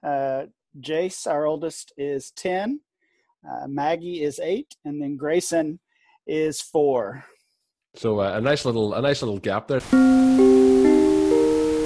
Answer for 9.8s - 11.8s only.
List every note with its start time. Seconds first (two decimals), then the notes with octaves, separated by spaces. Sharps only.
9.93 C4
10.39 G4
10.85 D#4
11.31 A#4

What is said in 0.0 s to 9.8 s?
Uh, Jace, our oldest, is ten. Uh, Maggie is eight, and then Grayson is four. So uh, a nice little a nice little gap there.